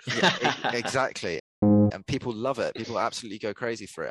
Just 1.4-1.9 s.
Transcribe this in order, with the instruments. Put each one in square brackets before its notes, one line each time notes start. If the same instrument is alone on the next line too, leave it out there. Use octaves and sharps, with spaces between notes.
[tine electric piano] G#2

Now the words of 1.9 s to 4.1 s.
And people love it. People absolutely go crazy for it.